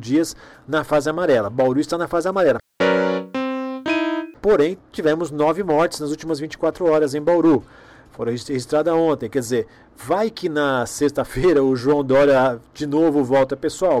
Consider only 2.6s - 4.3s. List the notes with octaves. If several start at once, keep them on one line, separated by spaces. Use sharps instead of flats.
F#3 C#4 A#4 B4 D5
C4
D#4 E4 D#7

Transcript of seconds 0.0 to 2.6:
dias na fase amarela. Bauru está na fase amarela,